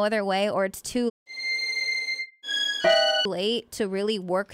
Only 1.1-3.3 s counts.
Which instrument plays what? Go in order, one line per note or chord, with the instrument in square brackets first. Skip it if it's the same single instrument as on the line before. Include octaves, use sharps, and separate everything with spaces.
[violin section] C7
G#6
[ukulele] D#5 E5 G5 [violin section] F#6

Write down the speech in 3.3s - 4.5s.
late to really work